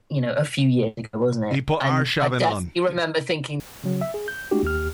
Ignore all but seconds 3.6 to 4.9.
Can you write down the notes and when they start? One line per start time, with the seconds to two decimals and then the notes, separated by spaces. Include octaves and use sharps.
3.84 C#3 F#3
4.01 E5
4.14 G#4
4.28 G6
4.51 G#3 A3 D4 E4 F#4 G4
4.63 D#2 G4 F6